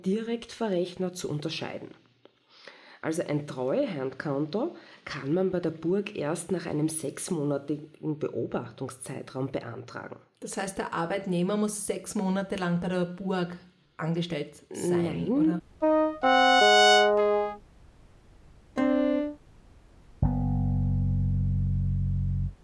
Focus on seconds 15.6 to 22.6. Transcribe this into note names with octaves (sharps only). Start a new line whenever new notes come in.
D#4 D#5
C4 F#5
G#3
G#4
C4 D4
F#1 B3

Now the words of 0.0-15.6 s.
Direktverrechner zu unterscheiden. Also ein Treuhandkonto kann man bei der Burg erst nach einem sechsmonatigen Beobachtungszeitraum beantragen. Das heißt, der Arbeitnehmer muss sechs Monate lang bei der Burg angestellt sein, Nein?